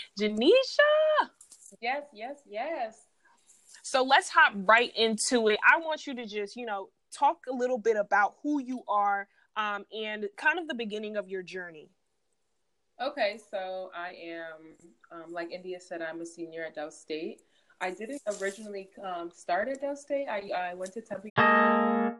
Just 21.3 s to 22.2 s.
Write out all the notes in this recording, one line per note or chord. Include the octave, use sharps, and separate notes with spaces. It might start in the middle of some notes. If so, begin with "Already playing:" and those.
G#3 A#3 A4 D#5